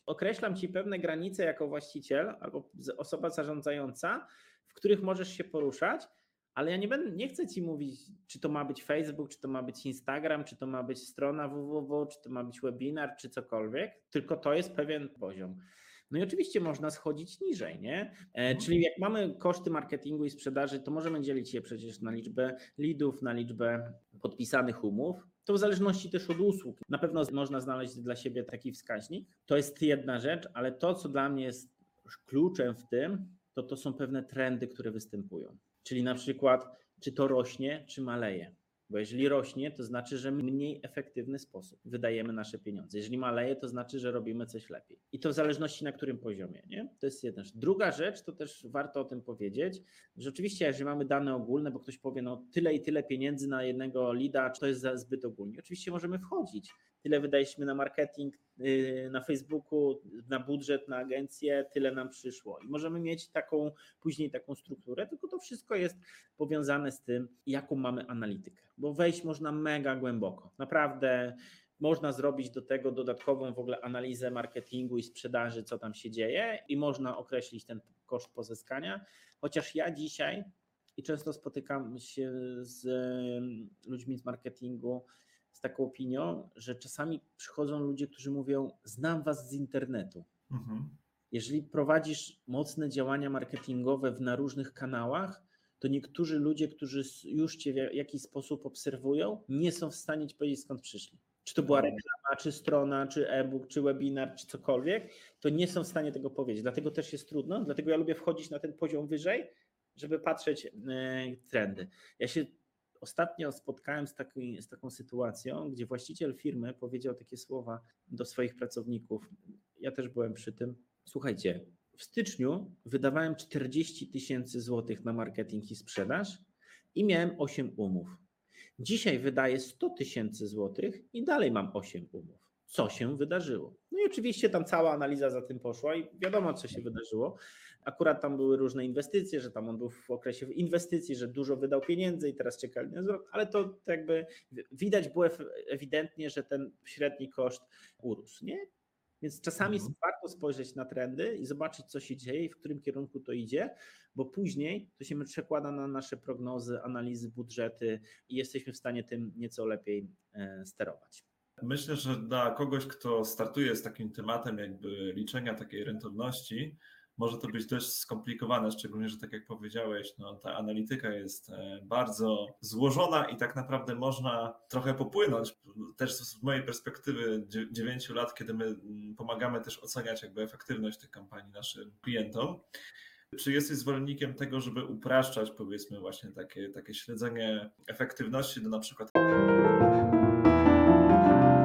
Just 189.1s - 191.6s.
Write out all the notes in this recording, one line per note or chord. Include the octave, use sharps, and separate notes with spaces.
E3 C5
G3 A#4
A#4
E3
A4
A#2 F4
A#2
E4
A#2
E2 E4
E2 D4
F3 E4
G3 F4
C3 D4
F4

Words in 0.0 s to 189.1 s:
Określam ci pewne granice jako właściciel albo osoba zarządzająca, w których możesz się poruszać. Ale ja nie, będę, nie chcę ci mówić, czy to ma być Facebook, czy to ma być Instagram, czy to ma być strona www, czy to ma być webinar, czy cokolwiek, tylko to jest pewien poziom. No i oczywiście można schodzić niżej, nie? E, mhm. Czyli jak mamy koszty marketingu i sprzedaży, to możemy dzielić je przecież na liczbę leadów, na liczbę podpisanych umów. To w zależności też od usług. Na pewno można znaleźć dla siebie taki wskaźnik. To jest jedna rzecz, ale to, co dla mnie jest kluczem w tym, to to są pewne trendy, które występują. Czyli na przykład, czy to rośnie, czy maleje. Bo jeżeli rośnie, to znaczy, że mniej efektywny sposób wydajemy nasze pieniądze. Jeżeli maleje, to znaczy, że robimy coś lepiej. I to w zależności na którym poziomie. Nie? To jest jedna rzecz. Druga rzecz, to też warto o tym powiedzieć, że oczywiście, jeżeli mamy dane ogólne, bo ktoś powie, no tyle i tyle pieniędzy na jednego lida, to jest zbyt ogólnie. Oczywiście możemy wchodzić. Tyle wydaliśmy na marketing, y, na Facebooku, na budżet, na agencję, tyle nam przyszło. I możemy mieć taką, później taką strukturę, tylko to wszystko jest powiązane z tym, jaką mamy analitykę bo wejść można mega głęboko. Naprawdę można zrobić do tego dodatkową w ogóle analizę marketingu i sprzedaży, co tam się dzieje, i można określić ten koszt pozyskania. Chociaż ja dzisiaj i często spotykam się z ludźmi z marketingu z taką opinią, że czasami przychodzą ludzie, którzy mówią: Znam was z internetu. Mhm. Jeżeli prowadzisz mocne działania marketingowe na różnych kanałach, to niektórzy ludzie, którzy już Cię w jakiś sposób obserwują, nie są w stanie Ci powiedzieć, skąd przyszli. Czy to była reklama, czy strona, czy e-book, czy webinar, czy cokolwiek, to nie są w stanie tego powiedzieć. Dlatego też jest trudno, dlatego ja lubię wchodzić na ten poziom wyżej, żeby patrzeć e, trendy. Ja się ostatnio spotkałem z, taki, z taką sytuacją, gdzie właściciel firmy powiedział takie słowa do swoich pracowników. Ja też byłem przy tym. Słuchajcie, w styczniu wydawałem 40 tysięcy złotych na marketing i sprzedaż i miałem 8 umów. Dzisiaj wydaję 100 tysięcy złotych i dalej mam 8 umów. Co się wydarzyło? No i oczywiście tam cała analiza za tym poszła i wiadomo, co się wydarzyło. Akurat tam były różne inwestycje, że tam on był w okresie inwestycji, że dużo wydał pieniędzy i teraz czekali na zwrot, ale to jakby widać było ewidentnie, że ten średni koszt urósł. Nie? Więc czasami mhm. warto spojrzeć na trendy i zobaczyć, co się dzieje i w którym kierunku to idzie, bo później to się przekłada na nasze prognozy, analizy, budżety i jesteśmy w stanie tym nieco lepiej e, sterować. Myślę, że dla kogoś, kto startuje z takim tematem, jakby liczenia takiej rentowności, może to być dość skomplikowane, szczególnie, że tak jak powiedziałeś, no, ta analityka jest e, bardzo złożona i tak naprawdę można trochę popłynąć. Też z mojej perspektywy 9 lat, kiedy my pomagamy też oceniać jakby efektywność tych kampanii naszym klientom, czy jesteś zwolennikiem tego, żeby upraszczać, powiedzmy, właśnie takie, takie śledzenie efektywności do na przykład